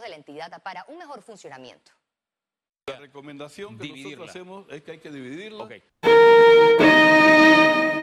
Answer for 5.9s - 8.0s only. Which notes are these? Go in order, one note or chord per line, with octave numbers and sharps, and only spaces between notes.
A#4
D#4 D#5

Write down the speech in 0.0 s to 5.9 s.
de la entidad para un mejor funcionamiento. La recomendación que nosotros hacemos es que hay que dividirlo